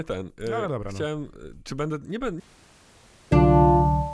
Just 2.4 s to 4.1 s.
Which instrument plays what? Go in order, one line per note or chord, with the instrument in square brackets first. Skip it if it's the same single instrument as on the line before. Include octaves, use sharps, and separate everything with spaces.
[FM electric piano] C2 D3 F#3 [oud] D4 [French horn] F4